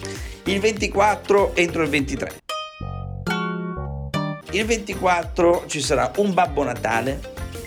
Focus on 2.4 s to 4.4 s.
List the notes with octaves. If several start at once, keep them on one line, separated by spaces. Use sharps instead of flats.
D#5
F#1
F3 G#3 F#4 F6
C#2
D#3 G3 D4 D5